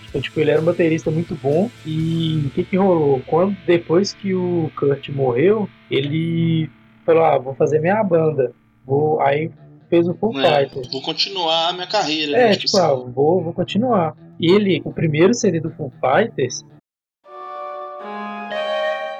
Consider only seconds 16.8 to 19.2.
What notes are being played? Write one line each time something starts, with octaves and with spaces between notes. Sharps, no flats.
F#4 D5
G#3 F5 G#5
C#5 D#5 G5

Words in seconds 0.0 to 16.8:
Então, tipo, ele era um baterista muito bom. E o que que rolou? Quando, depois que o Kurt morreu, ele falou, ah, vou fazer minha banda. Vou, aí fez o Full É, Fighters. vou continuar a minha carreira, É, né? tipo, ah, vou, vou continuar. E ele, o primeiro CD do Foo Fighters,